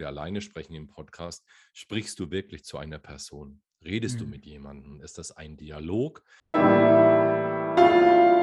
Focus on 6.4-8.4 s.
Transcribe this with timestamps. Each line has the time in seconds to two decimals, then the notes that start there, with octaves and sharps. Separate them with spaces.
6.54 A2 E3 G3 A#3 E4 E5
7.77 F4 F5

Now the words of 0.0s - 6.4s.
wir alleine sprechen im Podcast, sprichst du wirklich zu einer Person? Redest mhm. du mit jemandem? Ist das ein Dialog?